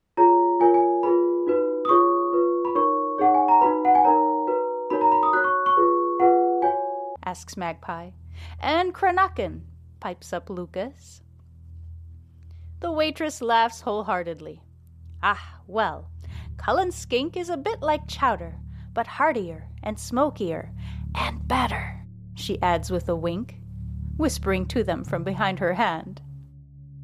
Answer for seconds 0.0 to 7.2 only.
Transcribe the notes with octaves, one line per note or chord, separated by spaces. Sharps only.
F4 G#4 C#5 A#5
F4 A#4 C#5 G#5
G#5
F4 G#4 B4 B5
D#4 F#4 B4
D#6
F4 G#4 C#5 C#6
F4 B4
B5
D#4 A#4 C#5 C#6
D#4 G#4 C#5 F#5
G#5
A#5
D#4 F#4 B4 B5
F#5
G#5
D#4 A#4 C#5 A#5
F#4 B4
D#4 F#4 A#4 C#5 B5
A#5
B5
D#6
F#4 C#5 F#6
C#6
C#6
F4 G#4 B4
F4 G#4 B4 F#5
F#4 C#5 G#5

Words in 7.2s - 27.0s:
asks Magpie. And Cranachan, pipes up Lucas. The waitress laughs wholeheartedly. Ah, well, Cullen skink is a bit like chowder, but heartier and smokier and better, she adds with a wink, whispering to them from behind her hand.